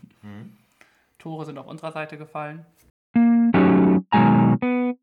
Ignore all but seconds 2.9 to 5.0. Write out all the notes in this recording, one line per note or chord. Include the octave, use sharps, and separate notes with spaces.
A#3
F#3 A3 C#4 D#4 F#4 G4
B2 D#3 F#3 G#3 G#5 A#5
B3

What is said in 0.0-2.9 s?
mhm. Tore sind auf unserer Seite gefallen.